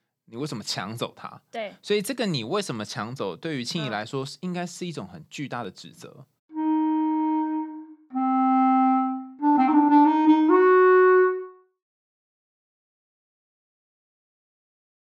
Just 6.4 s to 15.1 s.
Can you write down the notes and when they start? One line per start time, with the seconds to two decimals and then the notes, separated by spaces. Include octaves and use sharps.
6.52 D#4
8.13 C4
9.41 D4
9.57 C4
9.68 D#4
9.74 D4
9.89 D4
10.05 D#4
10.27 D#4
10.49 F#4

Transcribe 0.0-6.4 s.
你为什么抢走他？对，所以这个你为什么抢走，对于庆怡来说，应该是一种很巨大的指责。